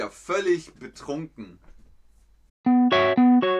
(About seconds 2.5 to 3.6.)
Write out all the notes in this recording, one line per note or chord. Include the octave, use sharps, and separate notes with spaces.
B3
F#4 C#5 E5
B3
F#4 C#5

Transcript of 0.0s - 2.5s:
ja völlig betrunken.